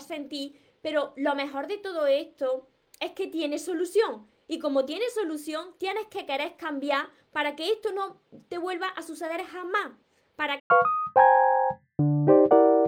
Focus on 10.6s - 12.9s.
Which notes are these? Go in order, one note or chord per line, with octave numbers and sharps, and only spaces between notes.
B4 F5 C#6 F6
D#6
C5 G5 G#5 A#5 G#6
D3 D4
D#4 G4 C5 D5
E4 G4 A#4 D5 F#5